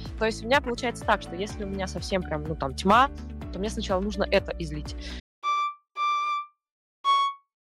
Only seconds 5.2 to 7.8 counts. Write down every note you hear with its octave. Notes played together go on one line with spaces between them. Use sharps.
D6
D6
C#6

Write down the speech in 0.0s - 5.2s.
То есть у меня получается так, что если у меня совсем прям, ну, там, тьма, то мне сначала нужно это излить